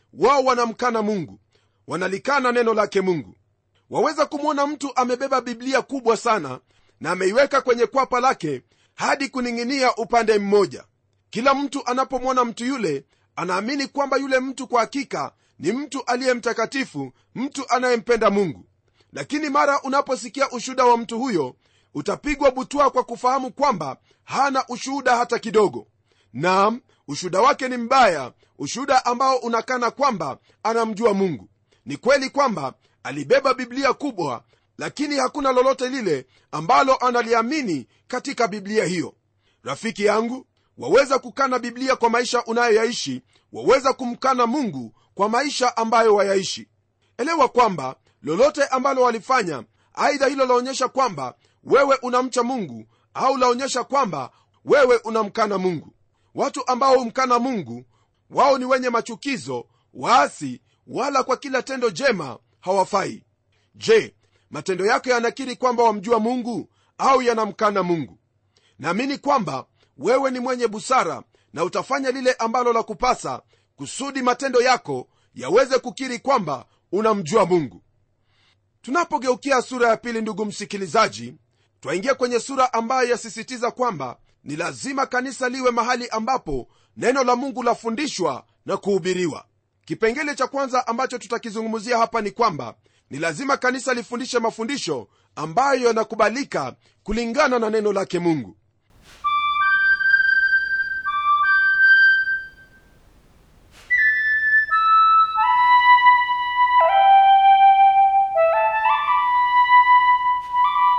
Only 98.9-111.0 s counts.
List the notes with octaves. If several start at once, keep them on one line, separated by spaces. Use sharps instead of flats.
D6
G6
D6
G6
G6
B6
A6
E6
A5
B5
B5
E5
G5
E5
A5
A5
B5
D6
B5
B5
D6
B5